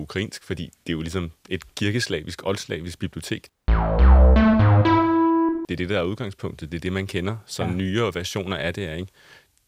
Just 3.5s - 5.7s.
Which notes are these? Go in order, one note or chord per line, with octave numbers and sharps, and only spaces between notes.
A1
C2
A3
G#2
E4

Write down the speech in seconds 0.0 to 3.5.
ukrainsk, fordi det er jo ligesom et kirkeslavisk, oldslavisk bibliotek.